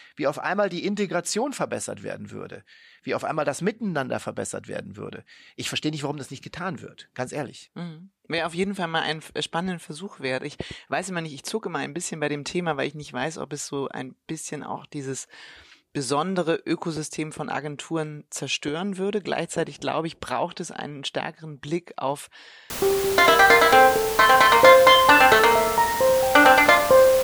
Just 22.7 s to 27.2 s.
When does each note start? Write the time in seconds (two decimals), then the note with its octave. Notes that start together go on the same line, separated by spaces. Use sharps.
22.82 G4
23.04 G4
23.18 F4
23.28 E4 A#4
23.39 G4
23.50 F4 A#4
23.61 E4
23.72 C4 A4
23.96 A4
24.19 A3 C6
24.29 C4
24.41 A3 C6
24.52 A#3
24.63 F4 C5
24.87 F4 C6
25.09 D4 A5
25.20 C4
25.32 A3 A4
25.44 A#3
25.55 E5
25.78 A#5
26.01 C5
26.22 G5
26.35 D4
26.45 C4 A5
26.58 D4
26.68 F4 D5
26.91 C5